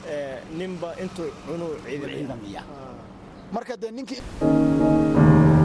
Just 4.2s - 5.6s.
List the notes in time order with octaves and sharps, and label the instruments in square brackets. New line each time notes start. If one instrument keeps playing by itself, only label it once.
[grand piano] D#3 A#3 C#4 G#4 D#5
D#3 A#3 C#4 G#4 D#5
F1 D#2 D#3